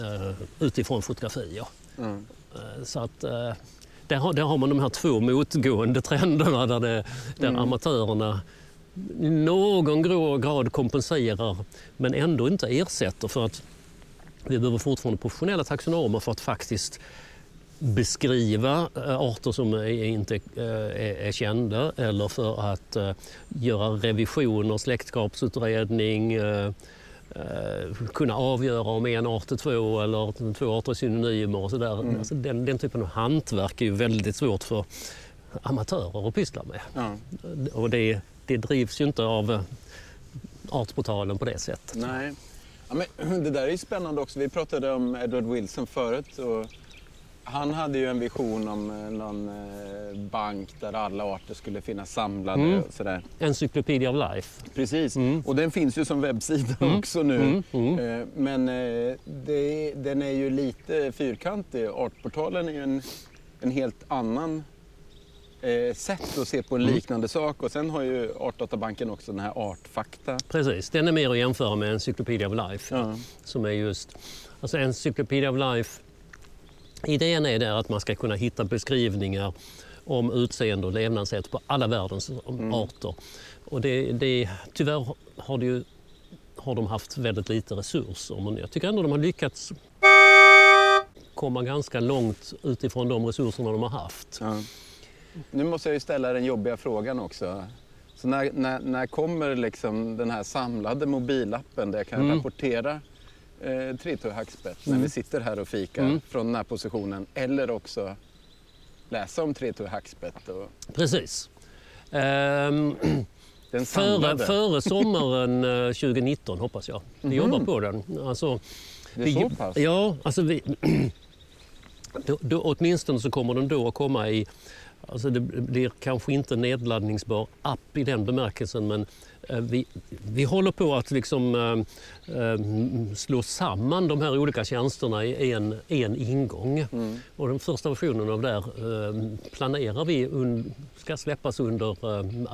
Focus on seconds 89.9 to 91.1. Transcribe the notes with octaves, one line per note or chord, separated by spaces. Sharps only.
G4 D#5 D6 C#7